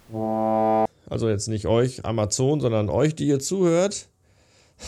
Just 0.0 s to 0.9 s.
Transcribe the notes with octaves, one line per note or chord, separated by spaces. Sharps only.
A2